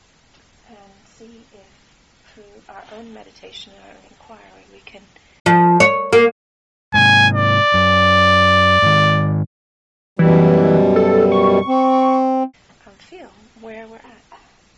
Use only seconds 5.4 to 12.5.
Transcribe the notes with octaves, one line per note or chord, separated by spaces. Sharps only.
F3
C#5
A#3
G#2 C3 G#5
D5
F#2
G#2 D#3
F#2 B2 E3 G3
A4
C#6
C4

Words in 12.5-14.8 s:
um, feel where we're at.